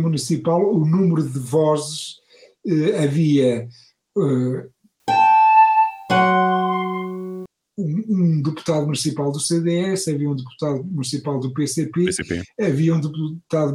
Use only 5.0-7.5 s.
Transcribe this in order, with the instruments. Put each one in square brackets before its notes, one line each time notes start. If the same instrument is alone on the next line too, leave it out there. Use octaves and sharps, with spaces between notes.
[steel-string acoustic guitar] G5 [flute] A5
[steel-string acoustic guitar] F#3 F#5 [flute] C6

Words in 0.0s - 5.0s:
Municipal, o número de vozes uh, havia um,